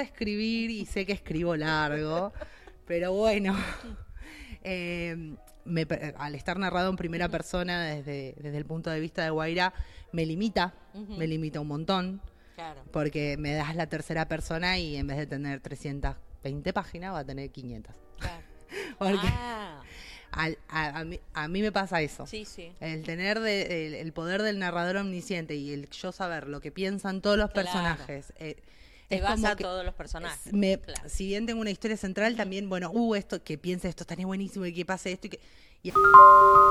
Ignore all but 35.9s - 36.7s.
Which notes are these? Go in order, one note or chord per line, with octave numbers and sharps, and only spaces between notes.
G4 D#6
F6
D5 C6 D#6
G4
D#6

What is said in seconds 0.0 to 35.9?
escribir y sé que escribo largo, pero bueno. Eh, me per- al estar narrado en primera persona desde, desde el punto de vista de Guaira, me limita, me limita un montón, Claro. porque me das la tercera persona y en vez de tener 320 páginas va a tener 500. claro. Porque Ah, al- a, a mí, a mí me pasa eso. sí, sí. El tener de- el, el poder del narrador omnisciente y el yo saber lo que piensan todos los Claro. personajes. eh, Te vas a todos los personajes. me- Claro. Si bien tengo una historia central, también, bueno, uh, esto, que piense esto estaría buenísimo y que pase esto. Y, que, y